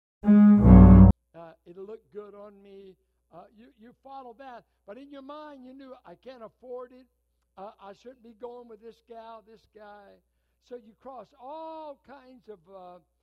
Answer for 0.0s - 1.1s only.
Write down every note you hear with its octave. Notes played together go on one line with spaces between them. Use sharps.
G#3
B1 G2 F#3